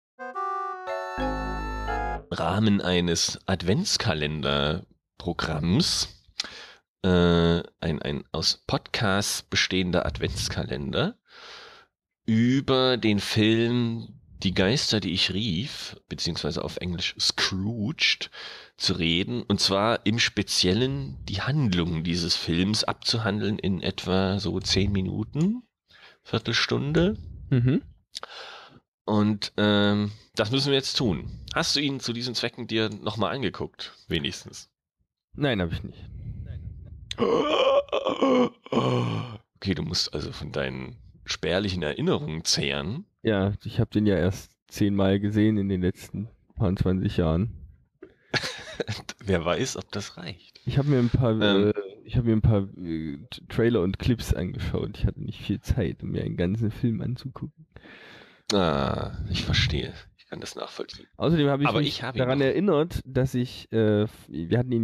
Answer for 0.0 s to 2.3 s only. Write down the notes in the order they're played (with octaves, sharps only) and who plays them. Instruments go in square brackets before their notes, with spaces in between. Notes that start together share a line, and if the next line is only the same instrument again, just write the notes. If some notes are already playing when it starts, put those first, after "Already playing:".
[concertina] B3 C5
[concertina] F#4 [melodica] G4
[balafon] C#5 E5 [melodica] A5 E6
[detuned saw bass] G#1 [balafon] C4 C5 G#5
[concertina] B3 F5 G#5 [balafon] A4